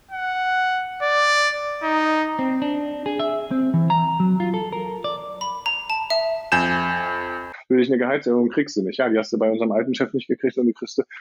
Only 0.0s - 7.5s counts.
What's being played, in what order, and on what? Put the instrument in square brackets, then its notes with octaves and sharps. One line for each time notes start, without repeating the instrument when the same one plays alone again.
[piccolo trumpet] F#5
D5
D#4
[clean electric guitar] C4
D4
G#4
E5
C4
E3
A#5
F#3
F4
A4
A#4
D5
[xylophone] B5
A#5
A5
E5
[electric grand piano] F2 G#5 G6 E7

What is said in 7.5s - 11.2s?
will ich eine Gehaltserhöhung, kriegst du nicht. Ja, die hast du bei unserem alten Chef nicht gekriegt und die kriegst du,